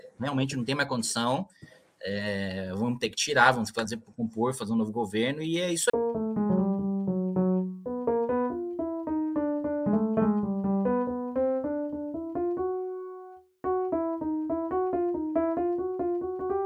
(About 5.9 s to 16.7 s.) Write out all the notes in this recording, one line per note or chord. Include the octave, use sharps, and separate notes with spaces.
A#3
A3
G#3
F#3
G3
G3
F#3
F#3
B3
A#3
B3
F4
E4
D#4
D4
D4
G#3
A3
A3
G#3
G3
G3
B3
B3
C4
D4
D4
E4
F4
F#4
F#4
E4
D#4
E4
F#4
F4
D#4
E4
F4
F#4
F4
F#4
F#4
G4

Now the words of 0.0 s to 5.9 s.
realmente não tem mais condição, é, vamos ter que tirar, vamos fazer compor, fazer um novo governo, e é isso